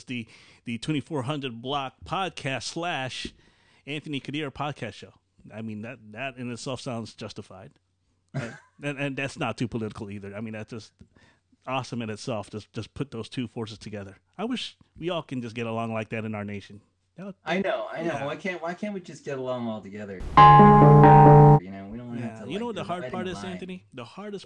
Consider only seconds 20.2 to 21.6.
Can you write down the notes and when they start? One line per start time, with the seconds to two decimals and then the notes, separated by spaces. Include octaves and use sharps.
20.37 D3 G#5 C6
20.59 G#3
20.82 D3
21.03 D3 G5 A#5
21.26 D3